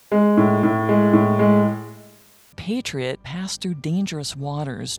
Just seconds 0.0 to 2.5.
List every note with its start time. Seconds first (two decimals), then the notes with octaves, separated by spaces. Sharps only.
0.12 G#3
0.37 A2
0.63 A2
0.89 G#3
1.13 A2
1.39 G#3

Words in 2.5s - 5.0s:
Patriot passed through dangerous waters